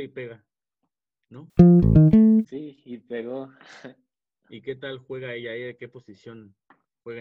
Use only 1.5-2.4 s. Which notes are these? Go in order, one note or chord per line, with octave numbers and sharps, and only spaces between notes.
F3
A1
D#3
A3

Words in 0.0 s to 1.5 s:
y pega, ¿no?